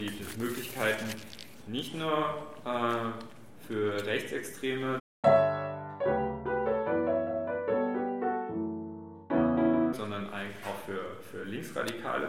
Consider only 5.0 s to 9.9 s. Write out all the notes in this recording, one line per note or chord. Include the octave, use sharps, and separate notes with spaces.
G2 D3 G3 C#5 E5
C#5
D2 C#3 F#3 G4 B4
G4 B4
A4 C#5
F#2 E3 B3 B4 D5
C#5 E5
C#5 E5
B4 D5
B2 G3 B3 A4 C#5
G4 B4
F#4 A4
F#2 E3 A3
E2 C#3 E3 B3 C#4 E4
C#4 E4
E4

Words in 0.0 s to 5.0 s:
bietet. Möglichkeiten nicht nur äh, für Rechtsextreme,